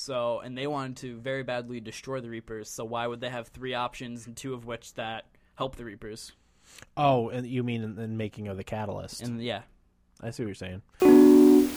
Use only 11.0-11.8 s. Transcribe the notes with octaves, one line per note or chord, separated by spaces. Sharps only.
B3 D4 F#4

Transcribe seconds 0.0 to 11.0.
So, and they wanted to very badly destroy the Reapers. So, why would they have three options, and two of which that help the Reapers? Oh, and you mean in, in making of the catalyst? And yeah, I see what you're saying.